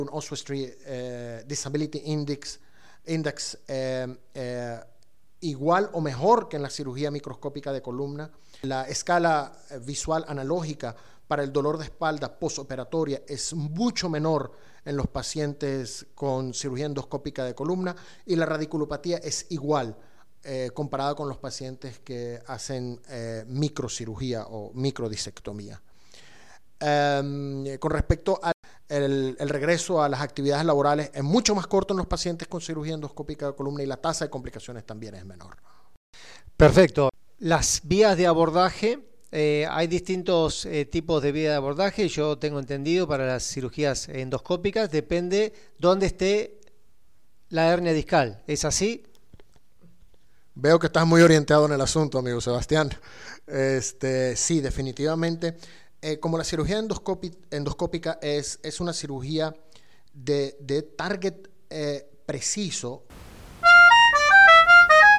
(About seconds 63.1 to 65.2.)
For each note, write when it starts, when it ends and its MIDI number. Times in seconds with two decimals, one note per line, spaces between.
63.64 63.89 77
63.91 64.08 82
64.14 64.30 74
64.31 64.46 79
64.47 64.60 76
64.67 64.82 77
64.90 64.99 75
65.02 65.14 80